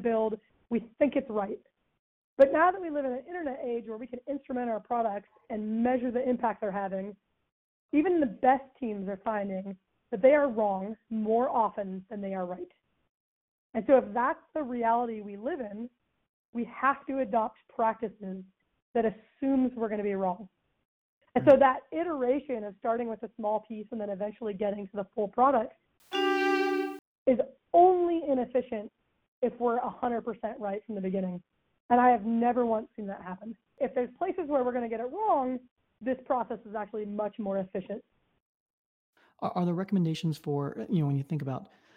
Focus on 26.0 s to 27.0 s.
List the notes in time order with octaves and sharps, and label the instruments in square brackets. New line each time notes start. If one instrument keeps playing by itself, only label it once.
[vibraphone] D4 F#4 [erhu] G4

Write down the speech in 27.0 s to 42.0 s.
is only inefficient if we're 100% right from the beginning. And I have never once seen that happen. If there's places where we're going to get it wrong, this process is actually much more efficient. Are, are there recommendations for, you know, when you think about